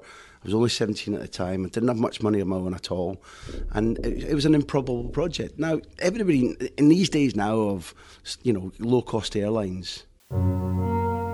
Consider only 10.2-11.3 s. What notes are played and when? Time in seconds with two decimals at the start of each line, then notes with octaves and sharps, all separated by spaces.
10.31 F#2
10.80 A#3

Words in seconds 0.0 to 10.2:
I was only 17 at the time. I didn't have much money of my own at all. And it, it was an improbable project. Now, everybody in these days now of, you know, low cost airlines,